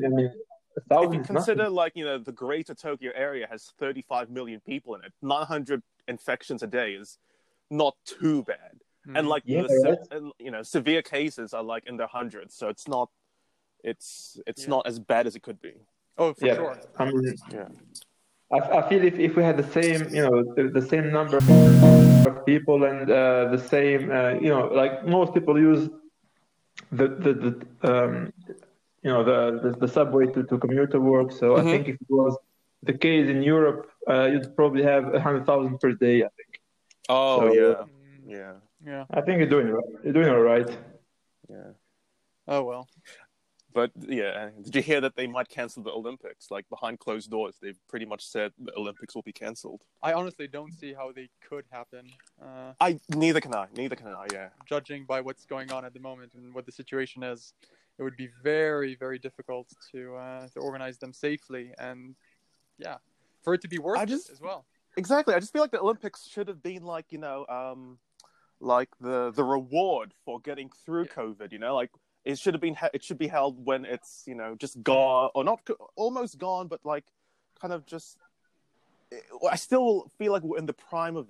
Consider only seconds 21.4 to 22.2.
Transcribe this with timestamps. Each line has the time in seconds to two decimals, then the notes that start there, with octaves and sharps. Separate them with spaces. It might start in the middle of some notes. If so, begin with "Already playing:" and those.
Already playing: C3
21.48 F3 A#3 D#4
21.66 C3
21.82 F3 A#3 D#4
21.99 C3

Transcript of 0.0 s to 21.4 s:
I mean, a If thousand you consider, nothing. like, you know, the greater Tokyo area has 35 million people in it, 900 infections a day is not too bad. And, like, Yeah, the, and, you know, severe cases are, like, in the hundreds. So it's not, it's, it's Yeah. not as bad as it could be. Oh, for Yeah, sure. I mean, Yeah. I, I feel if, if we had the same, you know, the, the same number